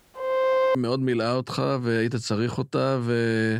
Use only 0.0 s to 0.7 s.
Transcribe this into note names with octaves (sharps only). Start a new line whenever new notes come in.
C5